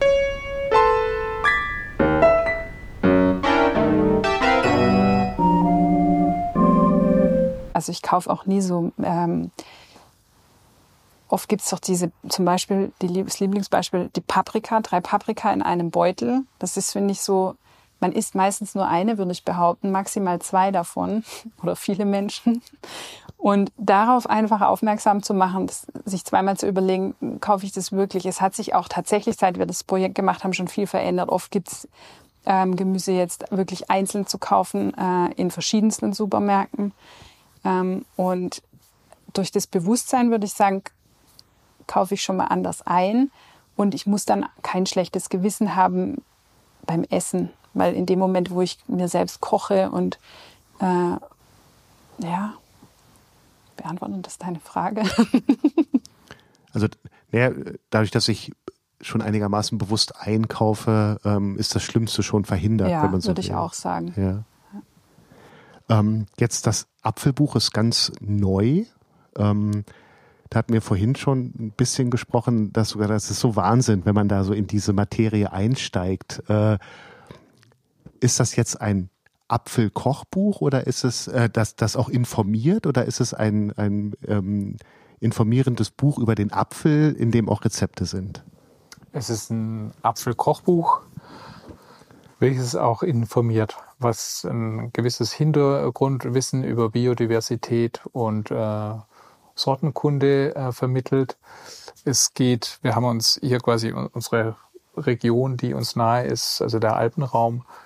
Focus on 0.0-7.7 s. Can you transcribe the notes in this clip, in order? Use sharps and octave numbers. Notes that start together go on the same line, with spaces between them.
C#5
A4 B4 A5 C6
D6 G#6 A6 B6
D#2
E5
B6
F#2
C#4 D4 E4 A#4 G5
G2 D#3 A3
G4 E5 A5
C4 E4 A#4 B4 E5 F5
G2 B2 F#4 E5 D#7
F3 F#3 D4 A#5
F5
F3 G3 A3 B3 C4 D5 C6
C5